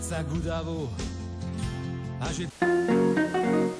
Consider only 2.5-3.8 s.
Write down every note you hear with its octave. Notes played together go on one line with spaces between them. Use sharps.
F2 F4
C#3 F#3 A#3
F2 D#4
F#4
C#3 F#3 A#3
D#4